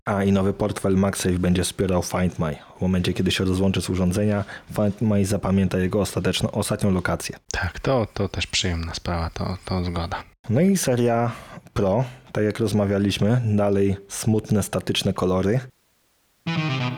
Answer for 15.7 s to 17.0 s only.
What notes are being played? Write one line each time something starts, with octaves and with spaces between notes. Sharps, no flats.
E3
D#3
C3
B2